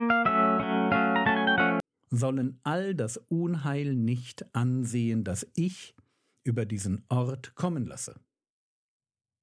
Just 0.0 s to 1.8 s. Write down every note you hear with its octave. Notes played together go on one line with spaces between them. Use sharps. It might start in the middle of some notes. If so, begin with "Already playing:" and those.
Already playing: A#3
F5
F#3 A3 C#4 E5
F#3 A3 C#4
F#3 A3 C#4 F5
A#5
F#3 A3 C#4 A5
G#5
G5
F3 A3 C#4 F#5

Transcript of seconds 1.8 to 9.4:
sollen all das Unheil nicht ansehen, das ich über diesen Ort kommen lasse.